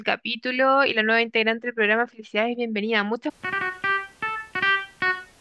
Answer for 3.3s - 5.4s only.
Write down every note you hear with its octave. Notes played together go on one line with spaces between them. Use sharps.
F#4
G4
F#4
G4
A4
F#4
G4
F#4